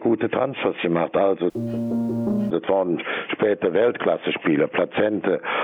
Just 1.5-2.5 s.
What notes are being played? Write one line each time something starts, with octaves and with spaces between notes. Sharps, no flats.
A#2
A#3
A#3
A#2
G#3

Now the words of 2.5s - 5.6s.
das waren später Weltklasse-Spieler, Plazente